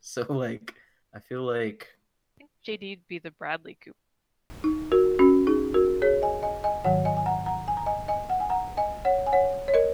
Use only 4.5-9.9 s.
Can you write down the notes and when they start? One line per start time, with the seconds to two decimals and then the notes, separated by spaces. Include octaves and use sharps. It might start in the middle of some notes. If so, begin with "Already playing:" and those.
4.64 D#4
4.92 F#4 A#4
5.19 C#4 F#4
5.47 D#4 G#4
5.74 F#4 A#4
6.02 G#4 C#5
6.22 D#5 G#5
6.43 D#5 G#5
6.64 D#5 G#5
6.85 G#2 D#3 F#3 C#5 F#5
7.05 D#5 G#5
7.17 G#5
7.26 F#5 A#5
7.46 F#5 A#5
7.68 G#5
7.77 A#5
7.86 D#5 G#5
8.08 D#5 G#5
8.30 F#5
8.40 G#5
8.50 F#5 A#5
8.77 D#5 G#5
9.05 C#5 F#5
9.26 G#5
9.32 C#5 F#5
9.68 C#5
9.74 A#4 D#5